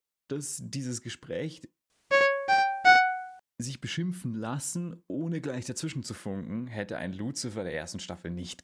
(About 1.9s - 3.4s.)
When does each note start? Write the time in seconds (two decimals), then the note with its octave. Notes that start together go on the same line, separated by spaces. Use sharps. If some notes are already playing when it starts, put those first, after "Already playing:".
2.12 C#5
2.48 G5
2.85 F#5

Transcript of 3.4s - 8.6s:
sich beschimpfen lassen, ohne gleich dazwischen zu funken, hätte ein Lucifer der ersten Staffel nicht